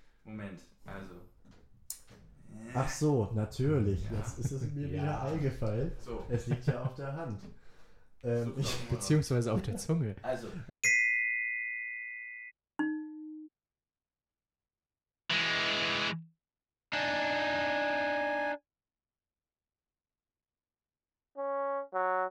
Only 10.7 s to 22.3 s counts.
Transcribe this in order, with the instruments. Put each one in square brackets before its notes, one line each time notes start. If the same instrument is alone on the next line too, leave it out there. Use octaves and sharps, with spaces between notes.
[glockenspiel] B6 C7 D#7
[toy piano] D#4
[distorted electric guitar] E3 G#3
[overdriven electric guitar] D4 D#4 [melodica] G#5
[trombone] C#4
F#3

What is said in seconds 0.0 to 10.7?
Moment, also. Ach so, natürlich. Ja. Jetzt ist es mir Ja. wieder eingefallen. So. Es liegt ja auf der Hand. Ähm, So, ich. Beziehungsweise auf der Zunge. Also,